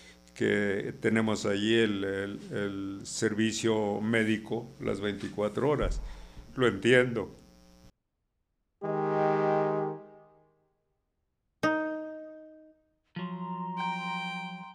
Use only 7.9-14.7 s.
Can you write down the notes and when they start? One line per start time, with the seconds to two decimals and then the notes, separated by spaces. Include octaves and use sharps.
8.83 D#3 G#3 G4
11.63 D#4
13.16 F3 F#3 A#5 C6
13.77 G5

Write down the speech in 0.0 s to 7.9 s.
que tenemos allí el, servicio médico las 24 horas. Lo entiendo.